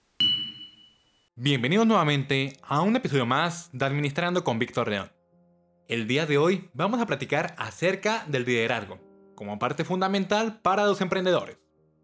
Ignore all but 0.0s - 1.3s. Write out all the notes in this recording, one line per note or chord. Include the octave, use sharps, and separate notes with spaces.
F#7